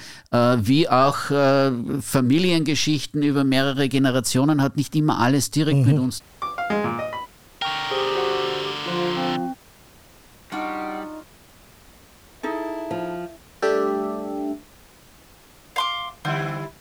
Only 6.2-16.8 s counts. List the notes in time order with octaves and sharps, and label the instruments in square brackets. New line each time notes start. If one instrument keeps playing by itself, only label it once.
[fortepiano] D6
F5
G#3
A#2
D#5
B5
[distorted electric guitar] D3 A#4 [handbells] G5 C#6
[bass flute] G4 [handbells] G#4 C5
[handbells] F#4 C5 F#5
[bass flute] F3 [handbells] F4 C5
[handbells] C4
[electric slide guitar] G3 [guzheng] D4 F4 F#4 [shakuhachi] D#4 [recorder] F#5
[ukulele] D#4 G#4 A4 [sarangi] E4
[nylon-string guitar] F3
[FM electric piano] G3 A3 D4 G4 D5 E5
[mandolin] F5 C6 D6
[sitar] D3 G3 E4 [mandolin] C4